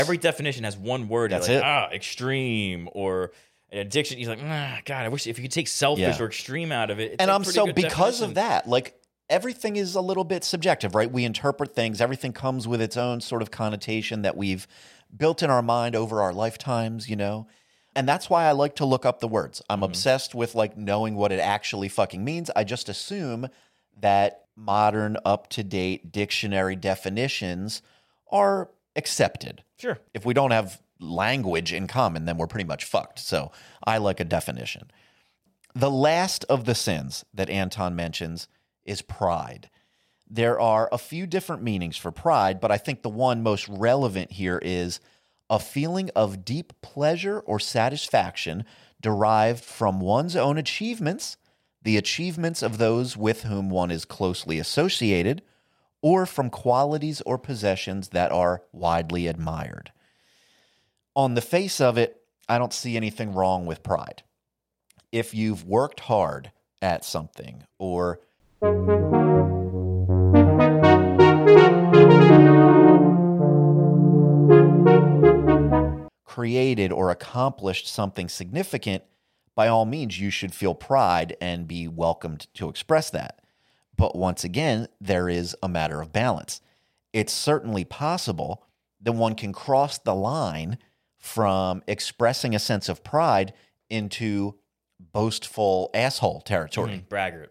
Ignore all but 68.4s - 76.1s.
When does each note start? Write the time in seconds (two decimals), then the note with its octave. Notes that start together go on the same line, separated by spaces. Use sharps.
68.62 F#2 G#3
68.87 G#3
68.99 D#3
69.11 F#3 A#3
69.35 F#2
69.72 F#2
70.08 F#2
70.33 A#3 D4
70.45 D#3
70.57 B3 D#4
70.82 F#2 D#4 F#4
71.18 D#3 F#4 A#4
71.45 G#4
71.55 F3 F#4 A#4
71.92 D3 F4 G#4
72.08 A#4
72.19 G#4
72.28 D3 D#4 F#4
72.65 F3
73.02 F3
73.39 D3
73.75 F3
74.12 D3
74.48 F3 F4 G#4
74.85 D3 F#4 A#4
75.22 D2 F4 G#4
75.46 D#4 F#4
75.58 D2
75.70 B3 D#4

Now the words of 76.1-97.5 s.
created or accomplished something significant, by all means, you should feel pride and be welcomed to express that. But once again, there is a matter of balance. It's certainly possible that one can cross the line from expressing a sense of pride into boastful asshole territory. braggart.